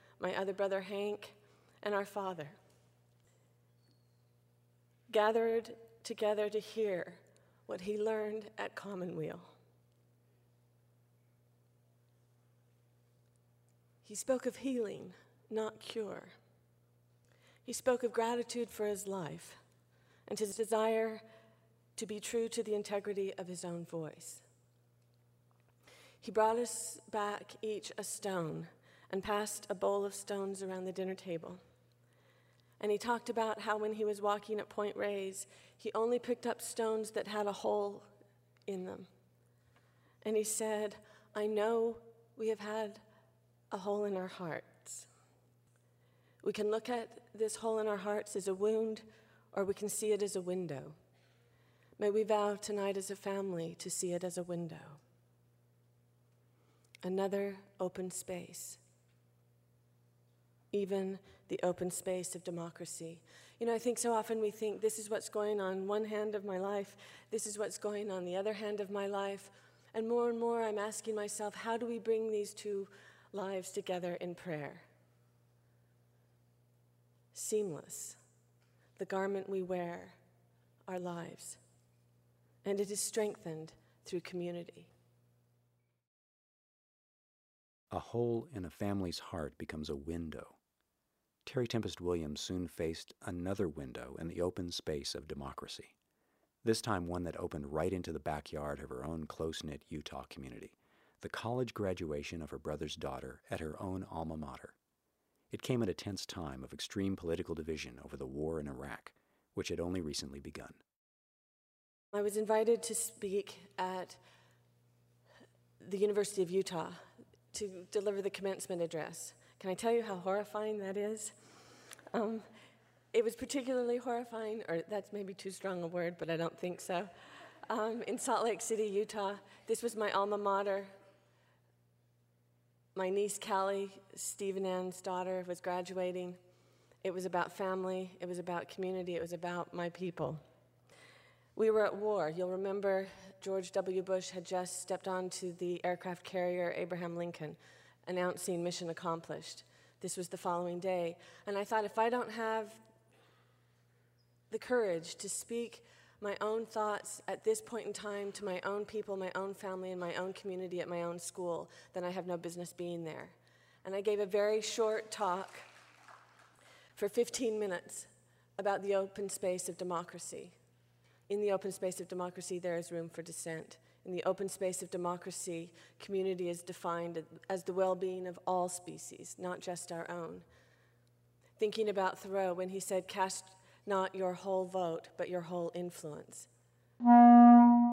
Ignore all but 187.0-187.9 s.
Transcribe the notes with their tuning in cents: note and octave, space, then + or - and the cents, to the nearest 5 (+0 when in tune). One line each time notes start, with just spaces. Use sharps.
A#3 +45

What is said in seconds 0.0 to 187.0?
my other brother Hank, and our father. Gathered together to hear what he learned at Commonweal. He spoke of healing, not cure. He spoke of gratitude for his life and his desire to be true to the integrity of his own voice. He brought us back each a stone and passed a bowl of stones around the dinner table. And he talked about how when he was walking at Point Reyes, he only picked up stones that had a hole in them. And he said, I know we have had a hole in our hearts. We can look at this hole in our hearts as a wound, or we can see it as a window. May we vow tonight as a family to see it as a window. Another open space. Even the open space of democracy. You know, I think so often we think this is what's going on one hand of my life, this is what's going on the other hand of my life. And more and more I'm asking myself, how do we bring these two lives together in prayer. Seamless, the garment we wear, our lives. And it is strengthened through community. A hole in a family's heart becomes a window. Terry Tempest Williams soon faced another window in the open space of democracy, this time one that opened right into the backyard of her own close knit Utah community the college graduation of her brother's daughter at her own alma mater. It came at a tense time of extreme political division over the war in Iraq, which had only recently begun. I was invited to speak at the University of Utah to deliver the commencement address. Can I tell you how horrifying that is? Um, it was particularly horrifying, or that's maybe too strong a word, but I don't think so. Um, in Salt Lake City, Utah, this was my alma mater my niece Callie, Stephen Ann's daughter, was graduating. It was about family, it was about community, it was about my people. We were at war. You'll remember George W. Bush had just stepped onto the aircraft carrier Abraham Lincoln, announcing mission accomplished. This was the following day. And I thought, if I don't have the courage to speak my own thoughts at this point in time to my own people, my own family, and my own community at my own school, then I have no business being there. And I gave a very short talk for 15 minutes about the open space of democracy. In the open space of democracy, there is room for dissent. In the open space of democracy, community is defined as the well being of all species, not just our own. Thinking about Thoreau when he said, Cast not your whole vote, but your whole influence.